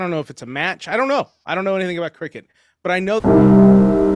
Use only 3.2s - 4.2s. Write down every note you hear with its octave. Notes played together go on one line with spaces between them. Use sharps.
C2 C3 D#3 G3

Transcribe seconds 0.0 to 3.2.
don't know if it's a match. I don't know. I don't know anything about cricket, but I know